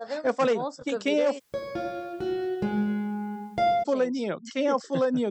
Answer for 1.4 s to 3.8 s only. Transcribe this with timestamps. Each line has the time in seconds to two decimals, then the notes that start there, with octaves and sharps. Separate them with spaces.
1.54 C#5
1.75 F4
2.20 F#4
2.62 G#3
3.58 F5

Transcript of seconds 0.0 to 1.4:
Tá Eu falei, que- quem é virei, o gente?